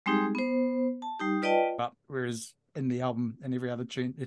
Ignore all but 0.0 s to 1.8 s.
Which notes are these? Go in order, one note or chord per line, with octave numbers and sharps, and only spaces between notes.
G3 G#3 C4 D#4 G4 G#4
B3 C5
A5
G3 D#4 G4
F4 B4 D5 D#5 G5 A5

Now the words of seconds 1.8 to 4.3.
up, whereas in the album and every other tune, every